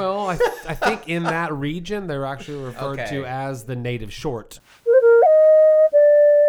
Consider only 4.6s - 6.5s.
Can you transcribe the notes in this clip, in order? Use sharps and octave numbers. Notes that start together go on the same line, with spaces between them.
A#4
C5
A#4
F#5
D#5
D5